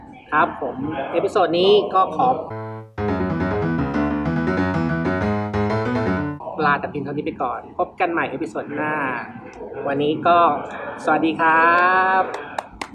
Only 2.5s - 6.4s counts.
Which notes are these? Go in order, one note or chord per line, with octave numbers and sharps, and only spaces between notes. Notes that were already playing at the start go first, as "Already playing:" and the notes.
Already playing: A2 A3
G#2 G#3
F#2 F#3
F#2 F#3
E2 E3
F#2 F#3
G#2 G#3
E2 E3
C#2 C#3
D2 D3
D2 D3
E2 E3
E2 E3
F#2 F#3
F#2 F#3
E2 E3
E2 E3
F#2 F#3
G#2 G#3
G#2 G#3
A2 A3
B2 B3
A2 A3
F#2 F#3
D3